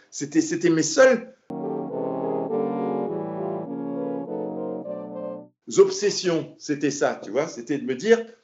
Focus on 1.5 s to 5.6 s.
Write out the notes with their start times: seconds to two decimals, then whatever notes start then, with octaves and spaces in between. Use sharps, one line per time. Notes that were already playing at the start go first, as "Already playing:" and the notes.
Already playing: D#3 F#3 A#3 C#4
1.59 G4 A4
1.89 C3 E3 G#3 C#4 A4 B4
2.19 G#4 A#4
2.48 D3 G3 A#3 C#4 G4 A4
2.77 F#4 G#4
3.07 A2 E3 G3
3.37 F4 G4
3.66 C#3 F3 A#3 C#4
3.95 A4 B4
4.25 C#3 F#3 A#3 D#4 A4 B4
4.54 A#4 C5
4.83 B2 F#3 A3 D4 C5 D5
5.13 C5 D5